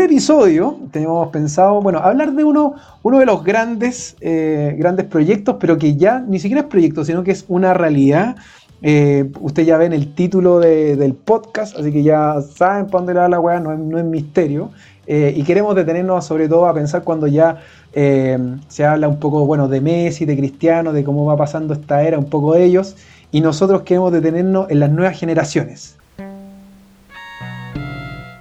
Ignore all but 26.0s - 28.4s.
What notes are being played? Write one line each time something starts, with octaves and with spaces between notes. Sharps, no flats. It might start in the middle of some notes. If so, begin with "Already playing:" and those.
G3
C#5 A#5
B2 F#3
A1 C#3 D4 E5 F5